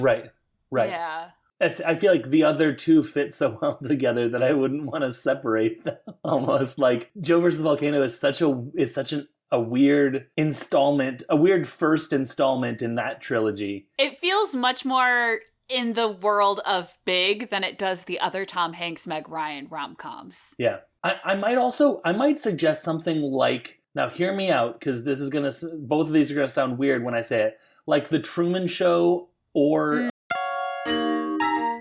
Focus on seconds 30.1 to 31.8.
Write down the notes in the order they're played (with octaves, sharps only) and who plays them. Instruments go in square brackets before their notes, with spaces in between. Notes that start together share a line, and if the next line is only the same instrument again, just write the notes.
[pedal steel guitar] C#5 F5 [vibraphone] F#5
[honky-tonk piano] A#3 A#6 F#7 [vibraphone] D#4 G4
[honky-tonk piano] G#5 E6 B6 [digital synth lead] A#5
[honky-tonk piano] A#3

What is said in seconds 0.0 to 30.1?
Right. Right. yeah. I, th- I feel like the other two fit so well together that I wouldn't want to separate them. Almost like Joe versus the Volcano is such a is such an a weird installment, a weird first installment in that trilogy. It feels much more in the world of Big than it does the other Tom Hanks, Meg Ryan rom coms. Yeah. I, I might also I might suggest something like now hear me out because this is gonna both of these are gonna sound weird when I say it like the Truman Show or Mm.